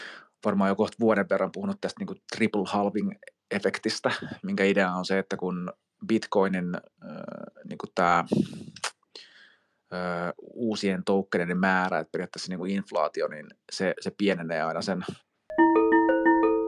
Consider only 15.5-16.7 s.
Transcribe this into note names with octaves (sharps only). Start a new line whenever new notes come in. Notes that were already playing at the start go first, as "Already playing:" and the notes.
Already playing: D#5
E4
A4
E4
C5
E4
A4